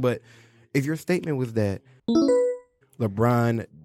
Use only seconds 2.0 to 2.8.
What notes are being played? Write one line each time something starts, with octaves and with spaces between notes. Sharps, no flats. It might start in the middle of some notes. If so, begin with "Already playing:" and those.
A#3
E4
C#4
B4